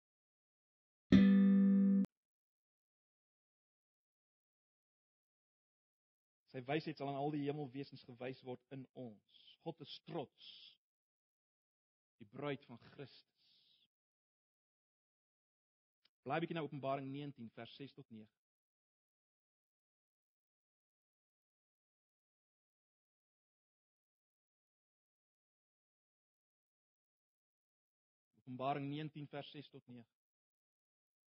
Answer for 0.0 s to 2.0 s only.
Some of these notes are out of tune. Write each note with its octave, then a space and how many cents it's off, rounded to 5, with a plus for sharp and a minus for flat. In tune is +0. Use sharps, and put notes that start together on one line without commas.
G3 +0 B3 +0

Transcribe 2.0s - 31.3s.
Sy wysheid sal aan al die hemelwesens gewys word in ons. God is trots. Die bruid van Christus. Bly bietjie na Openbaring 19 vers 6 tot 9. Openbaring 19 vers 6 tot 9.